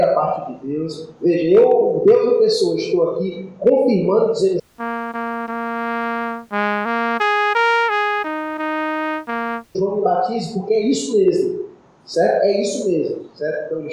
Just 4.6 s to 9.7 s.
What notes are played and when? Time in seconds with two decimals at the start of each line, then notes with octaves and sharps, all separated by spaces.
4.79 A#3
5.14 A#3
5.48 A#3
6.52 G#3
6.86 A#3
7.20 G#4
7.55 A#4
7.89 G#4
8.24 D#4
8.59 D#4
9.28 A#3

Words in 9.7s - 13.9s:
João me batize, porque é isso mesmo, certo? É isso mesmo, certo? Então ele